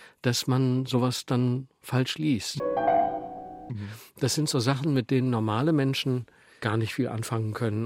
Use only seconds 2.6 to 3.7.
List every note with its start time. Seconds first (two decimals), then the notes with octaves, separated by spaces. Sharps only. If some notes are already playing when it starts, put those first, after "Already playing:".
Already playing: B4 C#5
2.77 G5
2.87 F#5